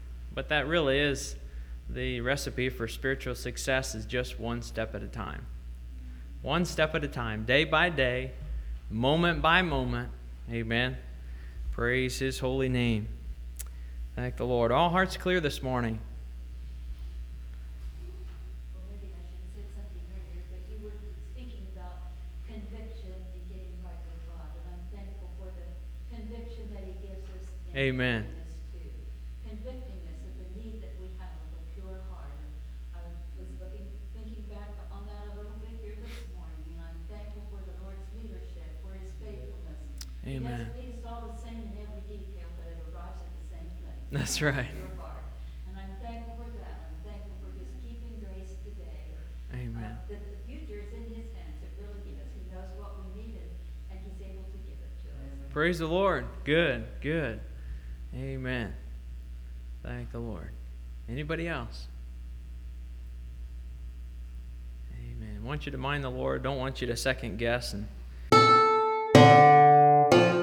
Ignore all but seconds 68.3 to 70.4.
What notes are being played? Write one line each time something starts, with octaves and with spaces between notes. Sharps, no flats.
A4
D3
F3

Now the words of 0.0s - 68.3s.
But that really is the recipe for spiritual success is just one step at a time. One step at a time, day by day, moment by moment. Amen. Praise His holy name. Thank the Lord. All hearts clear this morning. Well, maybe I should have said something earlier, but you were speaking about conviction and getting right with God, and I'm thankful for the conviction that He gives us. in Amen. guiding us to, Convicting us of the need that we have of a pure heart. And I was looking, thinking back on that a little bit here this morning, and I'm thankful for the Lord's leadership, for His faithfulness. He Amen. doesn't lead us all the same in every detail, but it arrives at the same place. That's right. And I'm thankful for that. I'm thankful for His keeping grace today. Amen. Uh, That the future is in His hands, it really is. He knows what we need and, and He's able to give it to us. Praise the Lord. Good, good. Amen. Thank the Lord. Anybody else? Amen. Want you to mind the Lord. Don't want you to second guess and